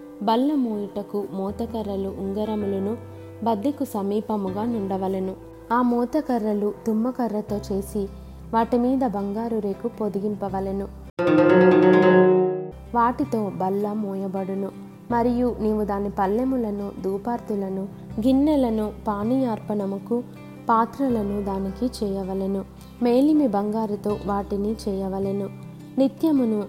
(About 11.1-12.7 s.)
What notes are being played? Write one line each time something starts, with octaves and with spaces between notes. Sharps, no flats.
F3
D#3
F3
F#3
F3
D#3
F#3
G#3
F#3